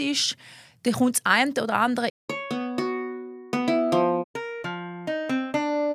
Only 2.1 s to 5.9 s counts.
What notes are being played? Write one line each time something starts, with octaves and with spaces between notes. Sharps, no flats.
C#5
B3
F#4
B3
E4
F3
A#4
F3
D#4
C4
D4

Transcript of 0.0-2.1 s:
ist, dann kommt das eine oder andere